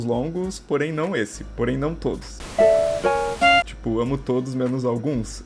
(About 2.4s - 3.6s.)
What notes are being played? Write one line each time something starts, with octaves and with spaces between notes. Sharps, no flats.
A4 D5 E5
A#4 C#5 G#5
C#4 F5